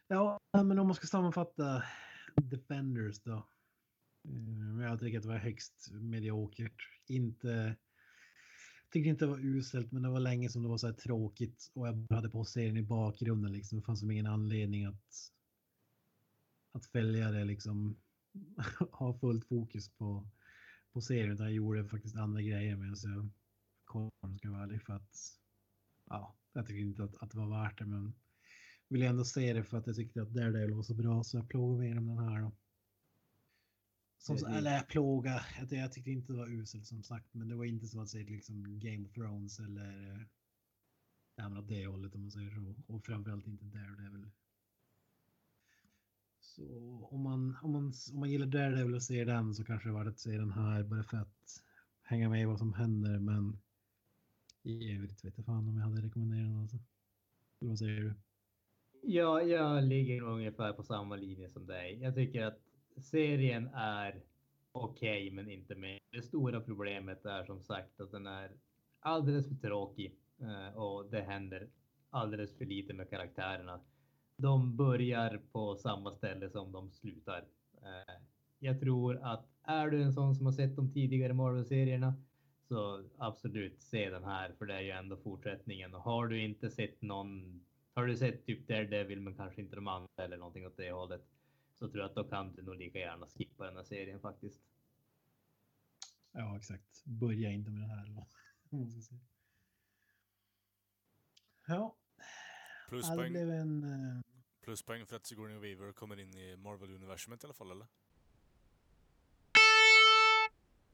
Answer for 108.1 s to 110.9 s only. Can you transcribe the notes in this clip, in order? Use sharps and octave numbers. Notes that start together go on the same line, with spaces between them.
A4